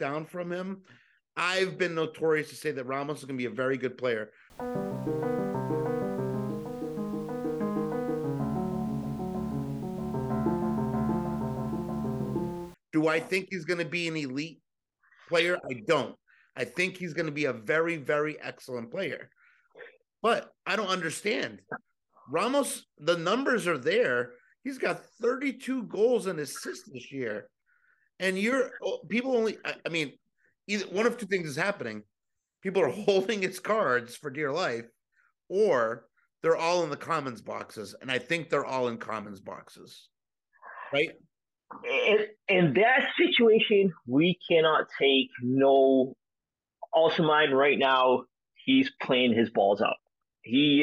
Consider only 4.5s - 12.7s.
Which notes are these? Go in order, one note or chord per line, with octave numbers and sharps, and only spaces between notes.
B3
G3
C3
D#3
B3
G3
C3
D#3
B3
G3
C3
G#3
D#3
B3
D#3
G#3
D#3
B3
D#3
G#3
D#3
B3
D#3
C#3
D2
F#3
D2
C#3
D2
F#3
D2
C#3
D2
F#3
D2
C3
D2
F3
D2
C3
D2
F3
D2
C3
D2
F3
D2
C3
C#2
F3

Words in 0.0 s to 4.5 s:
down from him. I've been notorious to say that Ramos is going to be a very good player.